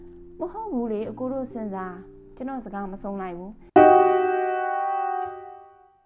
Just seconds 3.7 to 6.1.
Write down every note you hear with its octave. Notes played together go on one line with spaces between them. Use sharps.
F#4 G4 D#5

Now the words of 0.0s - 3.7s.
မဟုတ်ဘူးလေအကိုတို့စဉ်းစားကျွန်တော်စကားမဆုံးလိုက်ဘူး